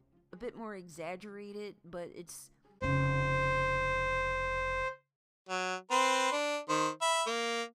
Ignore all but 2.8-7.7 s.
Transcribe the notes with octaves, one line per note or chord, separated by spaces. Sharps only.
F1 C#3 C5
F#3
C4 B4 C6
D4
D#3 C5
E5 B5
A#3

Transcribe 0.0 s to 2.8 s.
a bit more exaggerated, but it's